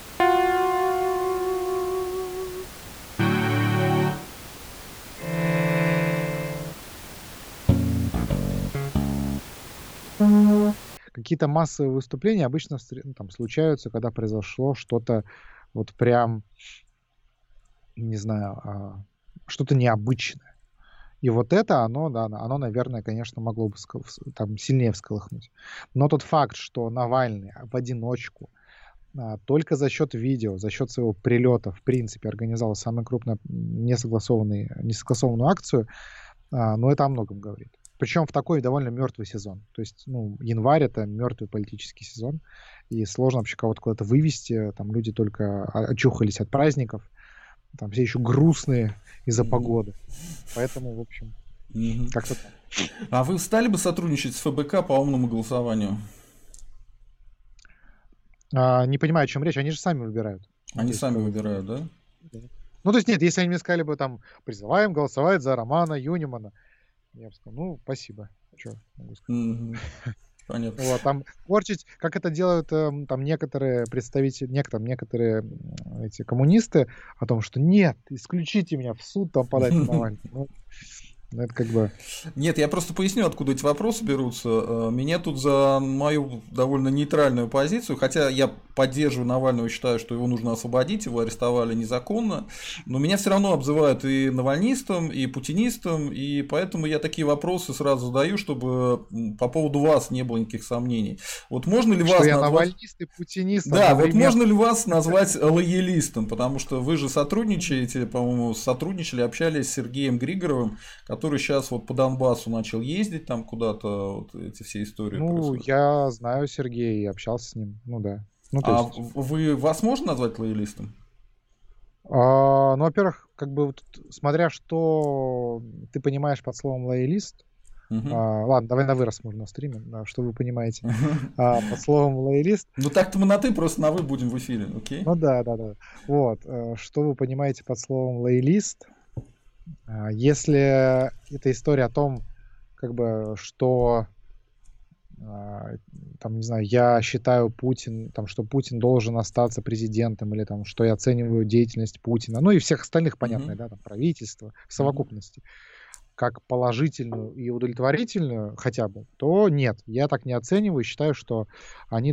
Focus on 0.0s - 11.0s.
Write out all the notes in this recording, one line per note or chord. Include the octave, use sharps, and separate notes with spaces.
F4 F#4 F#5
A2 D3 F#3 F#4 G5
D3 E3 C5
F2 A#2 C#4
A#1 D#2 A2
F#1 A2
C#3
C#2
G#3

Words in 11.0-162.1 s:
Какие-то массовые выступления обычно ну, там, случаются, когда произошло что-то вот прям, не знаю, а, что-то необычное. И вот это, оно, да, оно, наверное, конечно, могло бы там сильнее всколыхнуть. Но тот факт, что Навальный в одиночку, а, только за счет видео, за счет своего прилета, в принципе, организовал самую крупную несогласованную, несогласованную акцию, а, ну, это о многом говорит. Причем в такой довольно мертвый сезон. То есть, ну, январь это мертвый политический сезон, и сложно вообще кого-то куда-то вывести. Там люди только очухались от праздников, там все еще грустные из-за погоды. Поэтому, в общем, как-то. А вы стали бы сотрудничать с ФБК по умному голосованию? А, не понимаю, о чем речь. Они же сами выбирают. Они сами выбирают, да? Ну, то есть нет, если они мне сказали бы там, призываем голосовать за Романа Юнимана, я бы сказал, ну, спасибо. Что могу сказать? Понятно. Вот, там порчить, как это делают э, там некоторые представители, некоторые, некоторые эти коммунисты, о том, что нет, исключите меня в суд, там подать Навального. Это как бы... Нет, я просто поясню, откуда эти вопросы берутся. Э, меня тут за мою довольно нейтральную позицию, хотя я поддерживаю Навального, считаю, что его нужно освободить, его арестовали незаконно, но меня все равно обзывают и навальнистом, и путинистом, и поэтому я такие вопросы сразу задаю, чтобы по поводу вас не было никаких сомнений. Вот можно ли что вас я назвать... навальнист и путинист Да, вот можно ли вас назвать лоялистом, потому что вы же сотрудничаете, по-моему, сотрудничали, общались с Сергеем Григоровым, который сейчас вот по Донбассу начал ездить там куда-то, вот эти все истории. Ну, происходят. я знаю Сергея общался с ним, ну да. Ну, а есть... вы вас можно назвать лоялистом? А, ну, во-первых, как бы вот, смотря что ты понимаешь под словом лоялист, Uh-huh. А, ладно, давай на вырос можно на стриме, да, что вы понимаете. Uh-huh. А, под словом лоялист. Ну так-то мы на ты, просто на вы будем в эфире, окей? Ну да, да, да. Вот. Э, что вы понимаете под словом лоялист? А, если эта история о том, как бы, что а, там, не знаю, я считаю Путин, там, что Путин должен остаться президентом, или там, что я оцениваю деятельность Путина, ну и всех остальных, понятно, mm-hmm. да, там, правительства в совокупности, как положительную и удовлетворительную хотя бы, то нет, я так не оцениваю, считаю, что они